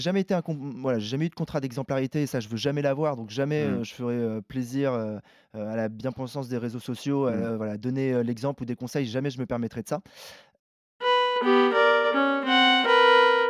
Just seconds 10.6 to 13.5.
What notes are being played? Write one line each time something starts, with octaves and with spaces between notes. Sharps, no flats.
B4
B3 G4
A#4 D5
C#4
C4 F#5
A#4 B4